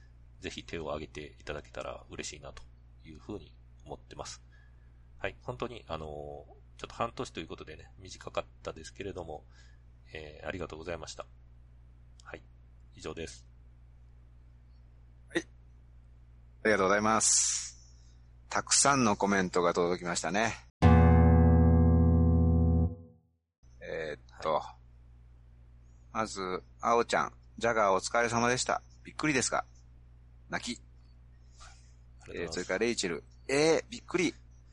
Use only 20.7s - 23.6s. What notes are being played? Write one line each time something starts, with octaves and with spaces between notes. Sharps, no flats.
E2 A#2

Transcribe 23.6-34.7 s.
えー、っと、はい、まず、あおちゃん、ジャガーお疲れ様でした。びっくりですが、泣き。えー、それからレイチェル、えー、びっくり。